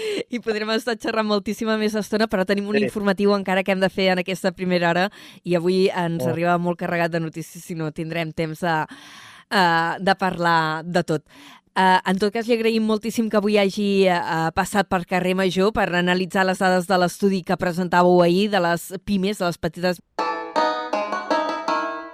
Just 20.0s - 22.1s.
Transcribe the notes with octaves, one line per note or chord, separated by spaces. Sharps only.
E3 A4
B3 D#4
G#3 G#4
F#4
D#4 E4
E4
D#3 E4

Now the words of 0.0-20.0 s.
i podrem estar xerrant moltíssima més estona, però tenim un sí. informatiu encara que hem de fer en aquesta primera hora i avui ens oh. arriba molt carregat de notícies, si no tindrem temps de, uh, de parlar de tot. Uh, en tot cas, li agraïm moltíssim que avui hagi uh, passat per carrer Major per analitzar les dades de l'estudi que presentàveu ahir de les pimes, de les petites